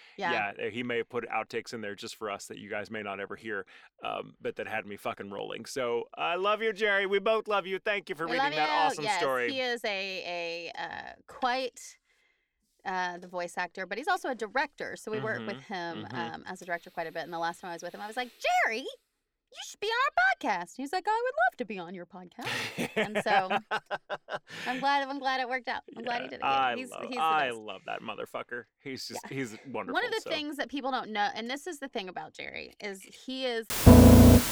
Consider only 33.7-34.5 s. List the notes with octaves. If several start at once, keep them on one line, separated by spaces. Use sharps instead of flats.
A#1 F2 A3 B3